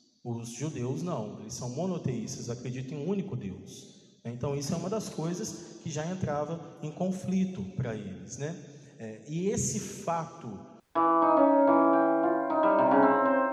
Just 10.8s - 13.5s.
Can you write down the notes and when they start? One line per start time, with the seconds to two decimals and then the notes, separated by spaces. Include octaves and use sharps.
10.95 E3
11.22 D#4
11.37 C#4
11.67 E3
11.93 G5
12.23 F4
12.50 D#4
12.63 G3
12.79 C3
12.91 C#3
13.03 C4
13.25 C5